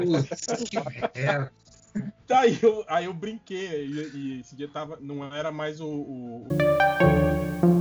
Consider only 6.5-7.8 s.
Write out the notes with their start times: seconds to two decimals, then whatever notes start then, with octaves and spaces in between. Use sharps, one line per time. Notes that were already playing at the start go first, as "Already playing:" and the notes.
Already playing: D#2 D3 F3 C#5
6.60 D5
6.80 G5
7.00 D#2 D3 F3 C#5
7.63 F3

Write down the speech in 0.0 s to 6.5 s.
Putz, que merda. Aí eu, aí eu brinquei, e, e esse dia tava, não era mais o, o,